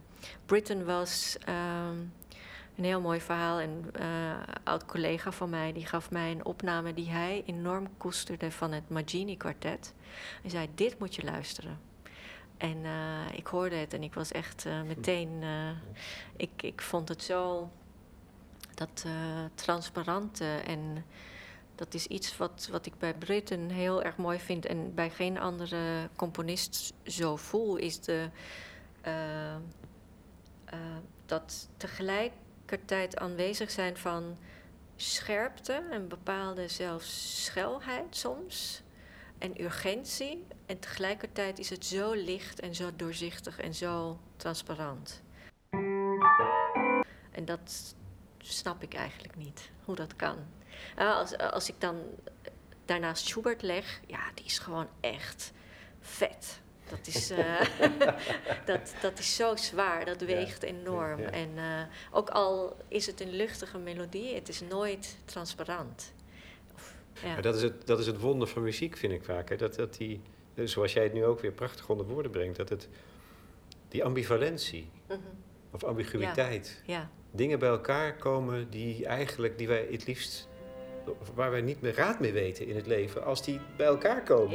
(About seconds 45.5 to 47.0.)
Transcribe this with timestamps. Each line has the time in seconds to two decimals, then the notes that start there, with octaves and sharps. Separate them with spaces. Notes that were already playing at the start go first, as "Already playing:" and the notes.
45.73 G3
46.22 A5 D6
46.39 A#4 C#5 D#5 A5 B5
46.75 A3 C4 D4 B4 G5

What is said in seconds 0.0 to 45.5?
Britain was ehm, een heel mooi verhaal. Een oud collega van mij die gaf mij een opname die hij enorm koesterde van het Magini kwartet. Hij zei, dit moet je luisteren. En eh, ik hoorde het en ik was echt eh, meteen. eh, ik, ik vond het zo. Dat transparante en dat is iets wat, wat ik bij Britten heel erg mooi vind en bij geen andere componist zo voel, is de, dat tegelijkertijd aanwezig zijn van scherpte en bepaalde zelfs schelheid soms en urgentie. En tegelijkertijd is het zo licht en zo doorzichtig en zo transparant.